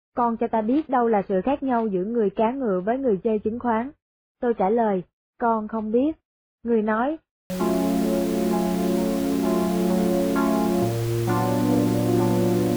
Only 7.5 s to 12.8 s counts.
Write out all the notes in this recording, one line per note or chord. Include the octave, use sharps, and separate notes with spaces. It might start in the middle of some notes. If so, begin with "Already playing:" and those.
Already playing: F#3
A3 C#4 F4
F#3
A3 C#4 F4
F#3
A3 C#4 F4
F#3
A3 C#4 F4
A#2
F#3 B3 D4 F4
A#2
F#3 B3 D4 F4